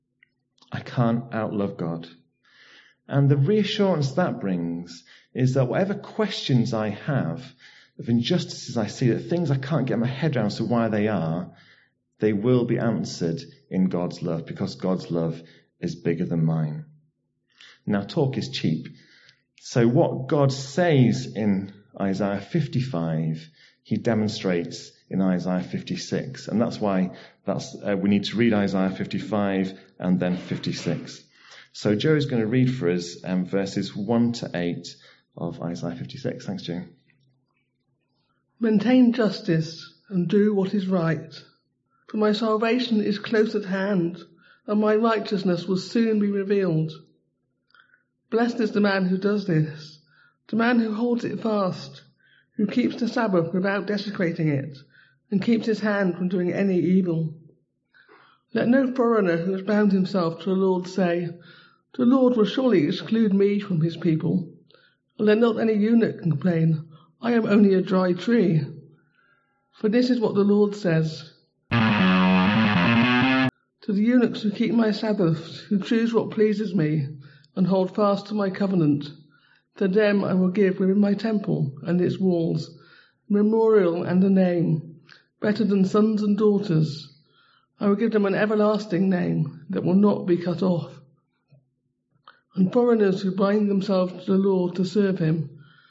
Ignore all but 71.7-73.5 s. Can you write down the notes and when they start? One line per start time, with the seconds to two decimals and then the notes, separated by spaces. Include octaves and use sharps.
71.72 A#2
71.80 A2
71.90 G#2
71.99 F#2
72.47 G#2
72.56 A2
72.65 G#2
72.75 F2
72.84 A#2
72.96 A#2
73.03 B2
73.22 C3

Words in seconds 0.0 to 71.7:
I can't outlove God. And the reassurance that brings is that whatever questions I have of injustices I see, that things I can't get my head around so why they are, they will be answered in God's love because God's love is bigger than mine. Now talk is cheap. So what God says in Isaiah 55, he demonstrates in Isaiah 56. And that's why that's, uh, we need to read Isaiah 55 and then 56. So Joe is going to read for us um, verses 1 to 8 of Isaiah 56. Thanks, Joe. Maintain justice and do what is right. For my salvation is close at hand, and my righteousness will soon be revealed. Blessed is the man who does this, the man who holds it fast, who keeps the Sabbath without desecrating it, and keeps his hand from doing any evil. Let no foreigner who has bound himself to the Lord say, The Lord will surely exclude me from his people. And let not any eunuch complain, I am only a dry tree. For this is what the Lord says,